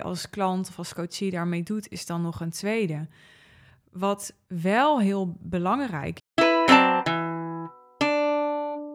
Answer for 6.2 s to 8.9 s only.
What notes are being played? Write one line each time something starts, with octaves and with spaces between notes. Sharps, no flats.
E4 B4
F#3 C4 F4 D5 A5
E3
D4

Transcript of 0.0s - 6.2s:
als klant of als coachie daarmee doet, is dan nog een tweede. Wat wel heel belangrijk